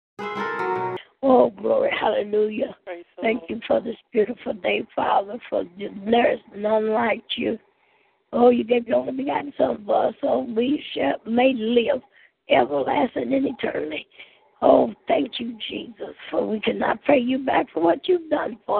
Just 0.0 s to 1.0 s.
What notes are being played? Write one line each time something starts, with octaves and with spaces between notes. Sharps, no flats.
G#4 B4 C5 E5
C4 E4 A4 A#4
F#3
B2